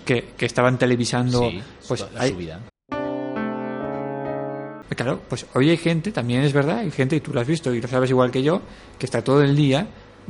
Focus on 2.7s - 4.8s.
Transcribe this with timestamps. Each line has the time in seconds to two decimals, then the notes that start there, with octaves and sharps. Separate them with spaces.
2.91 C3 D4
3.36 A3
3.80 C#3 D#4
4.25 D#4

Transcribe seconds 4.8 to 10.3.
Claro, pues hoy hay gente, también es verdad, hay gente, y tú lo has visto y lo sabes igual que yo, que está todo el día,